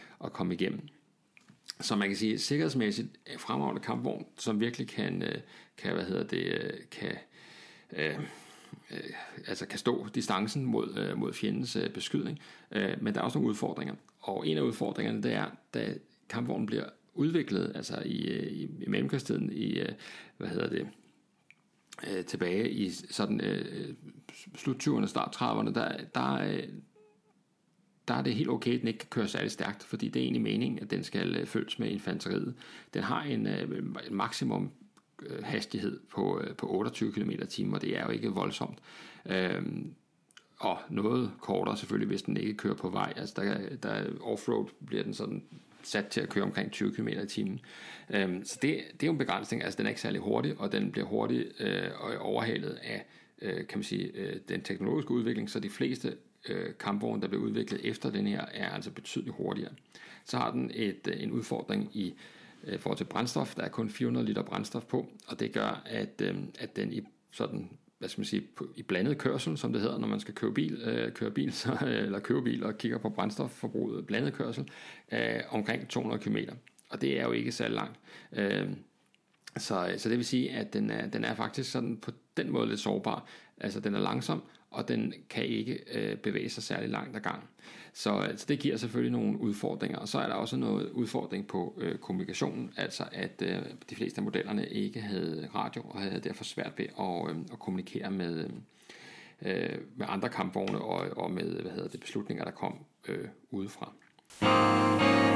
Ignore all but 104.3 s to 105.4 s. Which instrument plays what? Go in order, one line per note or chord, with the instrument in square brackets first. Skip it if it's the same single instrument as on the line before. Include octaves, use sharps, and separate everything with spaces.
[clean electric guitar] G#2 F3 A#3 D#4 [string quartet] C4
[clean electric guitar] G#2 F3 A#3 D#4 [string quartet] C#4